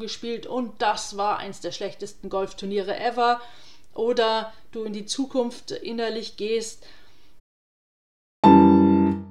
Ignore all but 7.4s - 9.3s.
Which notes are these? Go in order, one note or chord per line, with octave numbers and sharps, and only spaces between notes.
F#2 E3 G3 A5